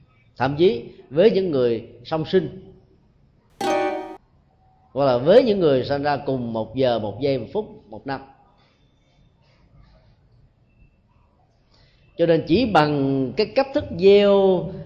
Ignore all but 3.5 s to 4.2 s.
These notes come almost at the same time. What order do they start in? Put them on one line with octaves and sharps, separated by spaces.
G4 F#4 D#4 D5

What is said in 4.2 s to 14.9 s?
hoặc là với những người sinh ra cùng một giờ, một giây, một phút, một năm. Cho nên chỉ bằng cái cách thức gieo,